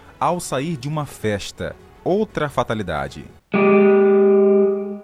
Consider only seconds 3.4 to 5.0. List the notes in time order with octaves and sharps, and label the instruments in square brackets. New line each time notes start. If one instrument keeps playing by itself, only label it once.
[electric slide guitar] G#3 G4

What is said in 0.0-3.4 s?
ao sair de uma festa. Outra fatalidade.